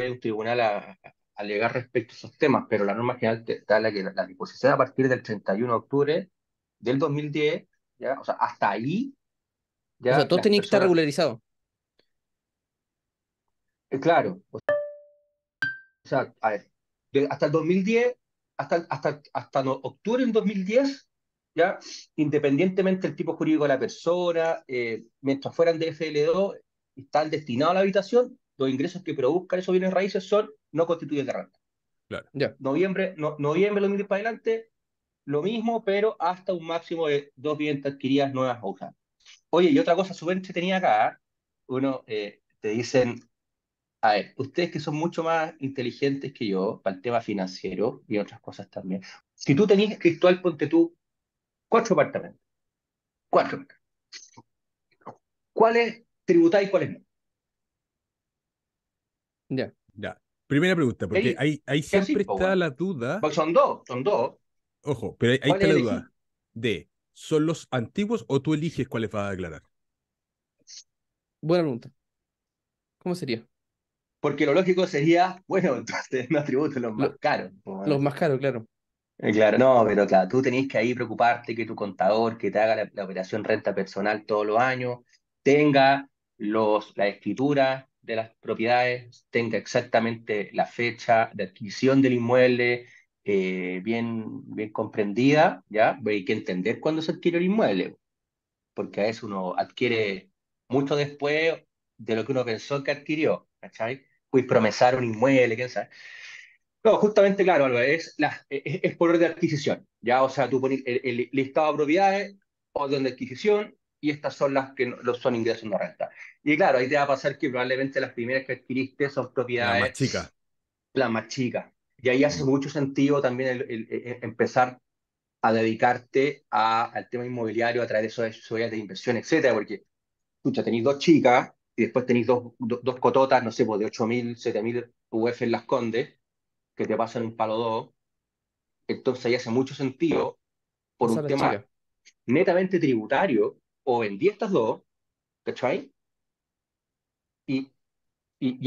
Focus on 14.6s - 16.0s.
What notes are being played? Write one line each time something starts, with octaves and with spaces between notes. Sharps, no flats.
D5
G6